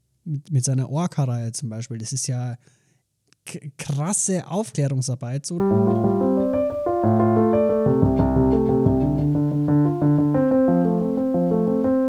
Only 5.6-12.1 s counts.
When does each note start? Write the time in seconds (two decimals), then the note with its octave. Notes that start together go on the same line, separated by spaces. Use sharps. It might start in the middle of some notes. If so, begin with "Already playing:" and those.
Already playing: G3
5.70 A2
5.87 F4
6.04 G3
6.21 C4
6.37 D5
6.53 D5
6.70 D5
6.86 F4
7.03 A2
7.19 F4
7.36 A3
7.53 D5
7.69 A3
7.86 C3
8.02 C2
8.19 C2
8.36 C3
8.53 A3
8.69 C3
8.86 C2
9.02 D3
9.19 D3
9.35 D3
9.51 D3
9.68 D3
9.85 F4
10.02 D3
10.18 D3
10.34 C4
10.51 C4
10.68 F3
10.85 A3
11.01 C4
11.17 C4
11.34 F3
11.51 A3
11.67 C4
11.84 C4